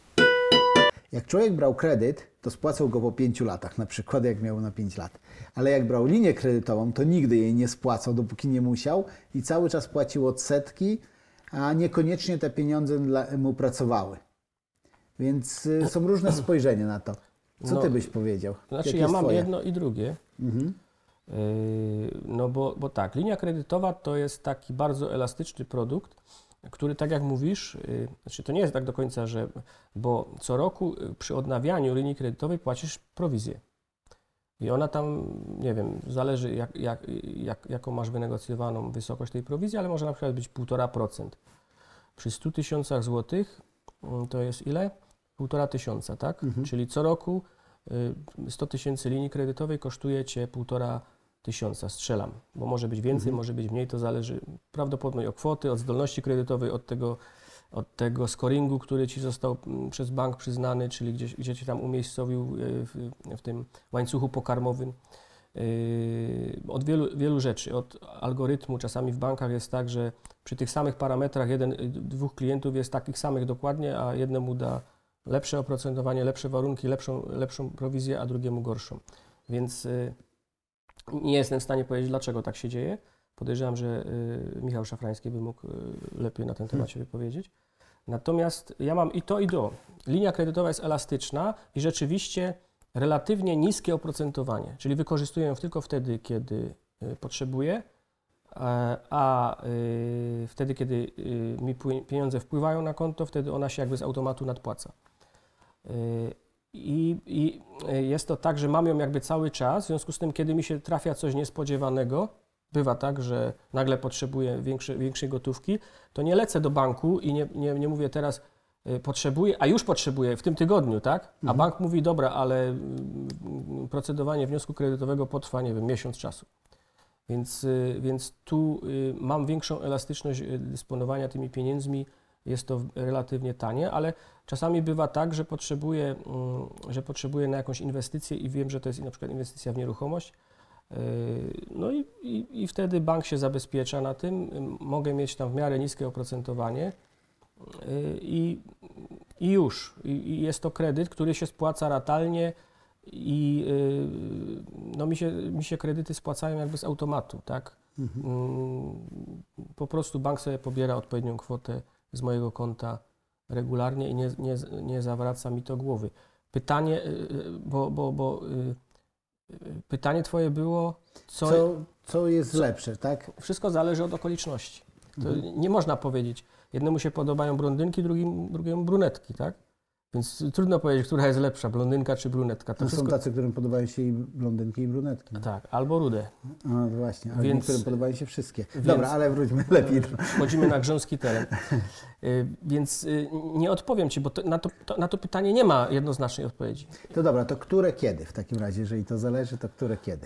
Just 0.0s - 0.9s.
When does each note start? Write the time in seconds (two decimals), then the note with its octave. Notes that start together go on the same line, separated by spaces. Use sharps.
0.18 B4
0.52 B5
0.76 D5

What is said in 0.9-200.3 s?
jak człowiek brał kredyt, to spłacał go po pięciu latach, na przykład jak miał na 5 lat. Ale jak brał linię kredytową, to nigdy jej nie spłacał, dopóki nie musiał i cały czas płacił odsetki, a niekoniecznie te pieniądze mu pracowały. Więc y, są różne spojrzenia na to. Co No, ty byś powiedział? Znaczy ja mam twoje? jedno i drugie. Yy, No bo, bo tak, linia kredytowa to jest taki bardzo elastyczny produkt, który tak jak mówisz, yy, znaczy to nie jest tak do końca, że bo co roku przy odnawianiu linii kredytowej płacisz prowizję. I ona tam, nie wiem, zależy jak, jak, jak, jaką masz wynegocjowaną wysokość tej prowizji, ale może na przykład być 1,5%. Przy 100 tysiącach złotych mm, to jest ile? 1,5 tysiąca, tak? Czyli co roku y, 100 tysięcy linii kredytowej kosztuje Cię 1,5 tysiąca, strzelam, bo może być więcej, może być mniej, to zależy prawdopodobnie od kwoty, od zdolności kredytowej, od tego, od tego scoringu, który Ci został mm, przez bank przyznany, czyli gdzie, gdzie Cię tam umiejscowił y, w, w tym łańcuchu pokarmowym. Yy, Od wielu, wielu rzeczy, od algorytmu. Czasami w bankach jest tak, że przy tych samych parametrach jeden, y, dwóch klientów jest takich samych dokładnie, a jednemu da lepsze oprocentowanie, lepsze warunki, lepszą, lepszą prowizję, a drugiemu gorszą. Więc y, nie jestem w stanie powiedzieć, dlaczego tak się dzieje. Podejrzewam, że y, Michał Szafrański by mógł y, lepiej na ten temat się wypowiedzieć. Natomiast ja mam i to, i to. Linia kredytowa jest elastyczna i rzeczywiście relatywnie niskie oprocentowanie, czyli wykorzystuję ją tylko wtedy, kiedy potrzebuję, a, a y, wtedy, kiedy y, mi pieniądze wpływają na konto, wtedy ona się jakby z automatu nadpłaca. Y, I, I y, jest to tak, że mam ją jakby cały czas, w związku z tym, kiedy mi się trafia coś niespodziewanego, bywa tak, że nagle potrzebuję większe, większej gotówki, to nie lecę do banku i nie, nie, nie mówię teraz, y, potrzebuję, a już potrzebuję w tym tygodniu, tak? A bank mówi, dobra, ale y, procedowanie wniosku kredytowego potrwa, nie wiem, miesiąc czasu. Więc, więc tu mam większą elastyczność dysponowania tymi pieniędzmi, jest to relatywnie tanie, ale czasami bywa tak, że potrzebuję, mm, że potrzebuję na jakąś inwestycję i wiem, że to jest na przykład inwestycja w nieruchomość. Yy, No i, i, i wtedy bank się zabezpiecza na tym, ym, mogę mieć tam w miarę niskie oprocentowanie yy, i, i już. I, jest to kredyt, który się spłaca ratalnie i yy, no mi, się, mi się kredyty spłacają jakby z automatu, tak? Mm, Po prostu bank sobie pobiera odpowiednią kwotę z mojego konta regularnie i nie, nie, nie zawraca mi to głowy. Pytanie, yy, bo, bo, bo yy, pytanie twoje było, co, Co, co jest lepsze, tak? wszystko zależy od okoliczności. To nie można powiedzieć, jednemu się podobają blondynki, drugim, drugiemu brunetki, tak? Więc trudno powiedzieć, która jest lepsza, blondynka czy brunetka. To No są wszystko, tacy, którym podobają się i blondynki, i brunetki. tak, albo rude. No właśnie, ale Więc- niektórym podobają się wszystkie. Dobra, więc- ale wróćmy lepiej. do- Wchodzimy na grząski teren. Y, Więc y, nie odpowiem Ci, bo to, na, to, to, na to pytanie nie ma jednoznacznej odpowiedzi. To dobra, to które kiedy w takim razie? Jeżeli to zależy, to które kiedy?